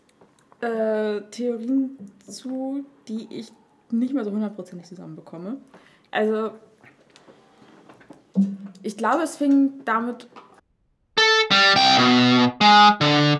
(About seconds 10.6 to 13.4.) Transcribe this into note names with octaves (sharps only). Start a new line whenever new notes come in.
A4
G3
C2 G5
B2
G#3
D3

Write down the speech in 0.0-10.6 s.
äh, Theorien zu, die ich nicht mehr so hundertprozentig zusammenbekomme. Also, ich glaube, es fing damit